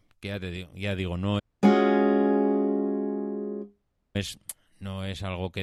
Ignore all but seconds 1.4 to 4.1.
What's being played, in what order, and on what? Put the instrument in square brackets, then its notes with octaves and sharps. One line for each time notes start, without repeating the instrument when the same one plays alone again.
[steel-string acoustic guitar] G#3 C#4 F4 F#4 G#4